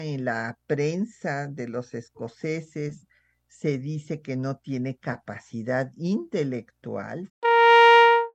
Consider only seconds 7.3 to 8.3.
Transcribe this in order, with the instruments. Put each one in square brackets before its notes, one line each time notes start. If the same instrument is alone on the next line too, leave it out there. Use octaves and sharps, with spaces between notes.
[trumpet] A#4